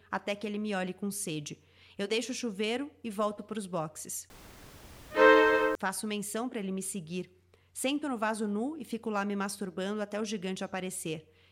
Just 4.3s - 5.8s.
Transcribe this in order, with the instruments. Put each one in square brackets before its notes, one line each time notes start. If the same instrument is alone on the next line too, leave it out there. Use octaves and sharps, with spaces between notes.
[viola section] D#4 A4 C5